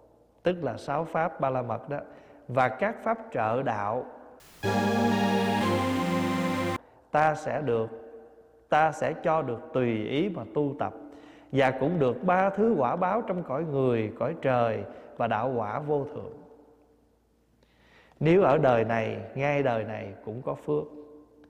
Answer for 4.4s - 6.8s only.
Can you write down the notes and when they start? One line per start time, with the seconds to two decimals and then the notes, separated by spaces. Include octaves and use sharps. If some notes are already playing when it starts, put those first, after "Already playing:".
4.63 G#2 G3 A#3 G#5
5.11 A#5
5.61 G2 F3 C4 C6